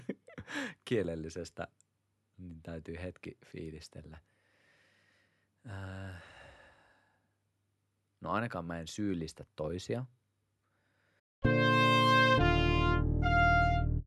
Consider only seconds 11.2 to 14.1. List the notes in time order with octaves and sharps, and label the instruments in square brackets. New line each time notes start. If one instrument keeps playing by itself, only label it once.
[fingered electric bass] A#2 D3 [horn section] C5
[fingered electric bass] D#1 D3 [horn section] F4
[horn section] F5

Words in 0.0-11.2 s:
kielellisestä, niin täytyy hetki fiilistellä. Äh, no ainakaan mä en syyllistä toisia.